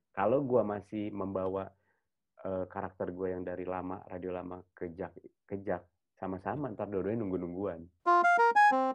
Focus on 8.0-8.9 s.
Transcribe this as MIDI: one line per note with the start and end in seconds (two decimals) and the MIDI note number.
8.06 8.21 65
8.24 8.37 77
8.38 8.50 70
8.56 8.71 80
8.72 8.91 60